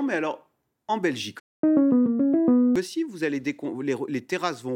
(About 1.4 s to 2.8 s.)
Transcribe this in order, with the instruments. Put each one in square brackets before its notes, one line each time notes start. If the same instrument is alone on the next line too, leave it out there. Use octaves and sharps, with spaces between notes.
[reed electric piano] D#4
C#4
B3
A#3
C#4
E4
B3